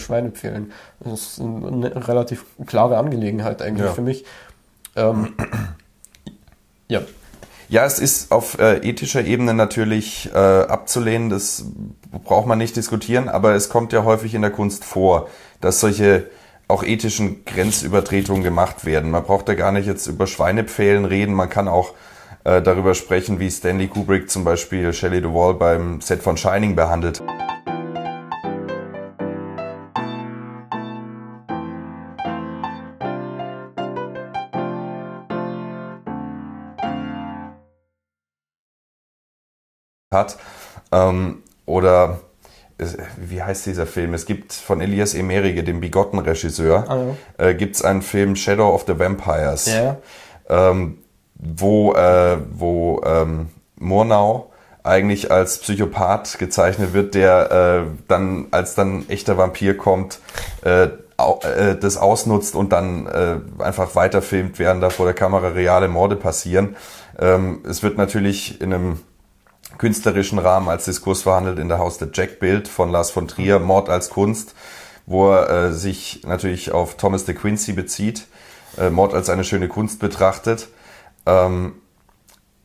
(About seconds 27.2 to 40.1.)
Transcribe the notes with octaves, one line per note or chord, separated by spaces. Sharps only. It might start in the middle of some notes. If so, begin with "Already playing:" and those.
Already playing: E3 B3 D4 F4
A5
G5
A5
E3 B3 D4 F4 G5
F5
G5
A5
G2 E3 G3 B3 G5
C5
D5
G2 E3 G3 B3 D5
E5
B2 A3 E4 A5
B2 A3 E4 A5
F2 E3 A3 C4 G5
G5
F2 E3 A3 C4 F5
A5
C3 G3 D4 F4 G5
F5
C3 G3 D4 F4 F5
B4
C5
G5
C3 F3 A3 D4 F4 G5
C3 F3 A3 D4 F4
F2 D3 A3
G5
F2 D3 A3 F5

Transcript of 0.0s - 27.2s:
Schweine pfählen. Das ist eine relativ klare Angelegenheit eigentlich ja. für mich. Ähm, ja. Ja, es ist auf äh, ethischer Ebene natürlich äh, abzulehnen, das braucht man nicht diskutieren, aber es kommt ja häufig in der Kunst vor, dass solche auch ethischen Grenzübertretungen gemacht werden. Man braucht ja gar nicht jetzt über Schweinepfählen reden, man kann auch äh, darüber sprechen, wie Stanley Kubrick zum Beispiel Shelley Duvall beim Set von Shining behandelt